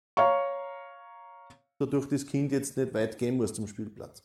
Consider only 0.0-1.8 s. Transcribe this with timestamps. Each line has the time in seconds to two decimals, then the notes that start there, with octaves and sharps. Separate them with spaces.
0.17 C#5 F5 A#5 C#6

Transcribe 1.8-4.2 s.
dadurch das Kind jetzt nicht weit gehen muss zum Spielplatz.